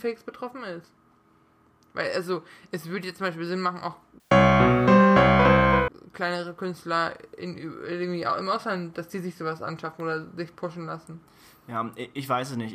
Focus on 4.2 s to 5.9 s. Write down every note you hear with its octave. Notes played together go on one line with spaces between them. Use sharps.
C2 C#5
B2
G3 C5
C2 C#5
B4
C2 C5
B4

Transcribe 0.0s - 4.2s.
Fakes betroffen ist? Weil, also, es würde jetzt zum Beispiel Sinn machen, auch